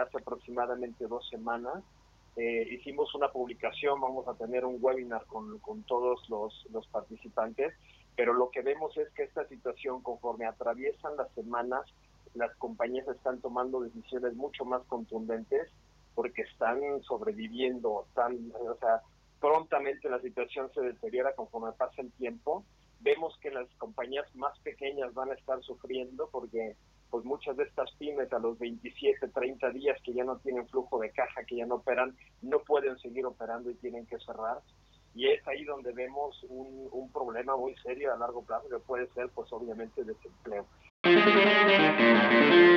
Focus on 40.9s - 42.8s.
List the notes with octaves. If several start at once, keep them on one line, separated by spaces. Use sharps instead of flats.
F3
G#3
G#3
G3
G#3
G3
D#3
A#2
G#2
A#2
D3
F3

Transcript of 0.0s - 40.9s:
hace aproximadamente dos semanas. Eh, hicimos una publicación, vamos a tener un webinar con, todos los, participantes, pero lo que vemos es que esta situación, conforme atraviesan las semanas, las compañías están tomando decisiones mucho más contundentes porque están sobreviviendo, están, o sea, prontamente la situación se deteriora conforme pasa el tiempo Vemos que las compañías más pequeñas van a estar sufriendo porque pues muchas de estas pymes a los 27, 30 días que ya no tienen flujo de caja, que ya no operan, no pueden seguir operando y tienen que cerrar. Y es ahí donde vemos un, problema muy serio a largo plazo que puede ser pues obviamente desempleo.